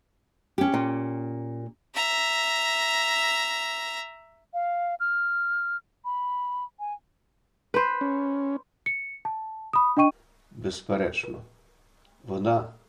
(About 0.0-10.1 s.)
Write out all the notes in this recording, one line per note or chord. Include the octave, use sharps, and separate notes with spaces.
C#4 G4
A#2
E5 A#5
F5
F6
B5
G#5
B4 C5
C#4
C#7
A5
B5 D#6
D4 D#5 G5 C#6 D#7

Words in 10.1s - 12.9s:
Безперечно, вона